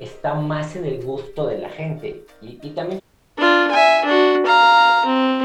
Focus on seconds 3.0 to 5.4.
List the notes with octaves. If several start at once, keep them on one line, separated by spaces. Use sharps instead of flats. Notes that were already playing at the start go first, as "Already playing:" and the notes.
D4 F4
E5 G#5
D4 F#4
F5 A#5
C4